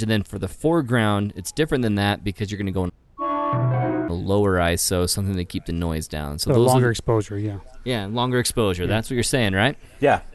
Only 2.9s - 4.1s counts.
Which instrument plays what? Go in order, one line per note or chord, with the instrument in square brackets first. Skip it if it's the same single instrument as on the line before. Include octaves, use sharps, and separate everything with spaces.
[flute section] D4 E4 C#6
[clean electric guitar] B2 [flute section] E4
[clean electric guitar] C5 F#5
D#4 F4 F#4